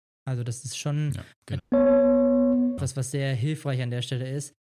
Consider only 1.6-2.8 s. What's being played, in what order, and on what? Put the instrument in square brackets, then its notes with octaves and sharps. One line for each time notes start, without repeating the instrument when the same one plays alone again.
[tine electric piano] B3 C#5